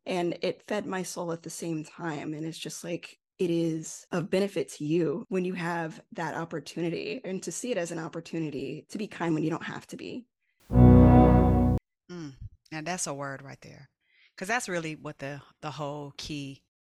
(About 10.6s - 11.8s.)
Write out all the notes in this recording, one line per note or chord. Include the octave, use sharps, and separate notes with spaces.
B1 F#2 B2 D#3 F#3 B3